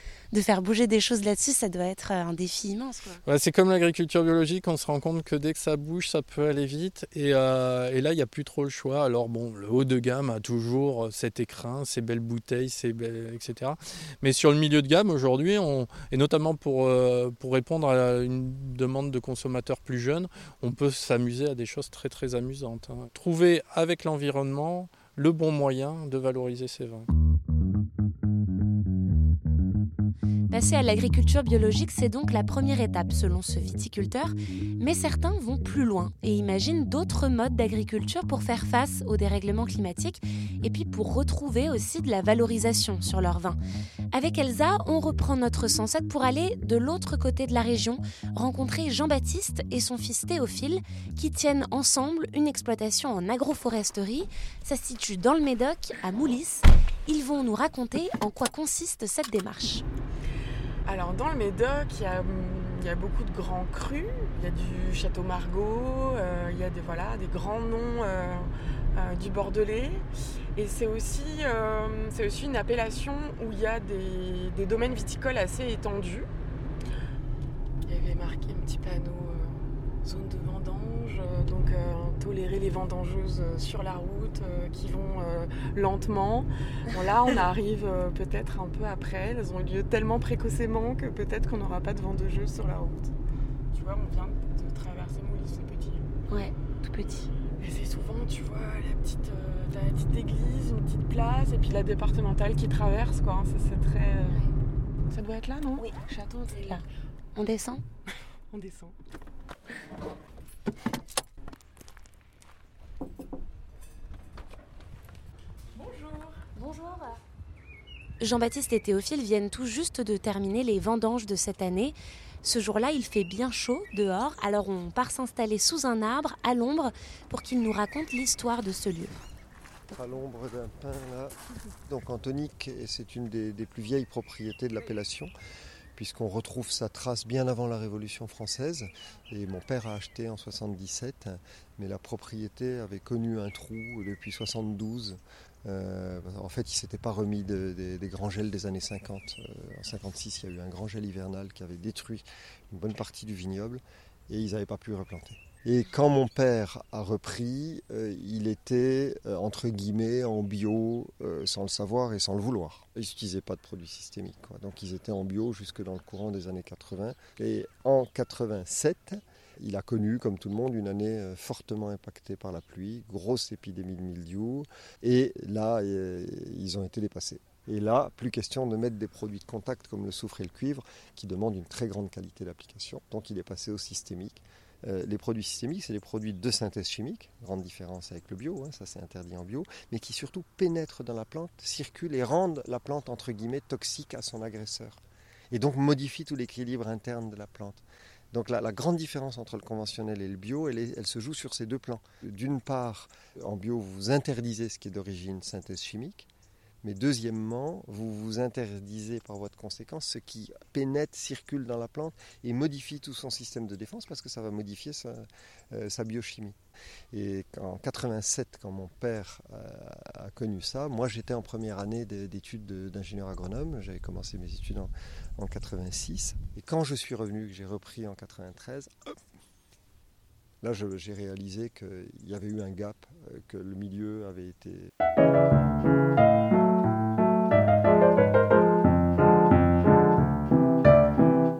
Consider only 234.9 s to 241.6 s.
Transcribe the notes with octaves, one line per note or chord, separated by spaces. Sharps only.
E5 F#5
C#3 E3 C#5 D#5
D5 E5
D2
C#3 E3
A2 D#5 F5
F#3 A3
A2
F#3 A3
G#2 D5 E5
D#5 F5
F3 G#3 D5 E5
C5 D5
G#2 B4 C#5
A#4 C5
F3 G#3 A#4 C5
F2
D3 F3 G#3
F2
D3 F3 G#3
D2
C3 E3
D2 D5 E5
C3 E3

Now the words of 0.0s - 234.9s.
de faire bouger des choses là-dessus, ça doit être euh, un défi immense. c'est comme l'agriculture biologique, on se rend compte que dès que ça bouge, ça peut aller vite. Et, euh, là, il n'y a plus trop le choix. Alors bon, le haut de gamme a toujours cet écrin, ces belles bouteilles, etc. Mais sur le milieu de gamme, aujourd'hui, et notamment pour, euh, pour répondre à une demande de consommateurs plus jeunes, on peut s'amuser à des choses très très amusantes. Hein. Trouver avec l'environnement le bon moyen de valoriser ces vins. Passer à l'agriculture biologique, c'est donc la première étape selon ce viticulteur, mais certains vont plus loin et imaginent d'autres modes d'agriculture pour faire face au dérèglement climatique et puis pour retrouver aussi de la valorisation sur leur vin. Avec Elsa, on reprend notre 107 pour aller de l'autre côté de la région, rencontrer Jean-Baptiste et son fils Théophile qui tiennent ensemble une exploitation en agroforesterie. Ça se situe dans le Médoc, à Moulis. Ils vont nous raconter en quoi consiste cette démarche. Alors dans le Médoc, il y a, beaucoup de grands crus. Il y a du Château Margaux, euh, il y a des, voilà, des grands noms euh, euh, du Bordelais. Et c'est aussi, une appellation où il y a des, des, domaines viticoles assez étendus. Il y avait marqué un petit panneau zone de vendange, donc tolérer les vendangeuses sur la route euh, qui vont euh, lentement. Bon, là, on arrive euh, peut-être un peu après. Elles ont eu lieu tellement précocement que peut-être qu'on n'aura pas de vendangeuses sur la route. Tu vois, on vient de traverser Moulis, c'est petit. Ouais, tout petit. Et c'est souvent, tu vois, la petite, la petite église, une petite place, et puis la départementale qui traverse, quoi. C'est très. Ça doit être là, non? Oui, château, c'est là. On descend? On descend. Bonjour. Jean-Baptiste et Théophile viennent tout juste de terminer les vendanges de cette année. Ce jour-là, il fait bien chaud dehors, alors on part s'installer sous un arbre, à l'ombre, pour qu'ils nous racontent l'histoire de ce lieu. À l'ombre d'un pin, là. Donc c'est une des, plus vieilles propriétés de l'appellation, puisqu'on retrouve sa trace bien avant la Révolution française. Et mon père a acheté en 77, mais la propriété avait connu un trou depuis 72 euh, en fait, il ne s'était pas remis des grands gels des années 50. Euh, en 56, il y a eu un grand gel hivernal qui avait détruit une bonne partie du vignoble et ils n'avaient pas pu replanter. Et quand mon père a repris, euh, il était entre guillemets en bio sans le savoir et sans le vouloir. Ils n'utilisaient pas de produits systémiques. Donc ils étaient en bio jusque dans le courant des années 80. Et en 87, il a connu, comme tout le monde, une année euh, fortement impactée par la pluie, grosse épidémie de mildiou, et là, euh, ils ont été dépassés. Et là, plus question de mettre des produits de contact comme le soufre et le cuivre, qui demandent une très grande qualité d'application. Donc il est passé au systémique. Euh, les produits systémiques, c'est des produits de synthèse chimique, grande différence avec le bio, hein, ça c'est interdit en bio, mais qui surtout pénètrent dans la plante, circulent et rendent la plante entre guillemets toxique à son agresseur. Et donc modifient tout l'équilibre interne de la plante. Donc la, grande différence entre le conventionnel et le bio, elle, se joue sur ces deux plans. D'une part, en bio, vous interdisez ce qui est d'origine synthèse chimique, mais deuxièmement, vous vous interdisez par voie de conséquence ce qui pénètre, circule dans la plante et modifie tout son système de défense parce que ça va modifier sa, euh, biochimie. Et en 87, quand mon père a, connu ça, moi j'étais en première année d'études d'ingénieur agronome, j'avais commencé mes études en, en 86. Et quand je suis revenu, que j'ai repris en 93, Là, j'ai réalisé qu'il y avait eu un gap, euh, que le milieu avait été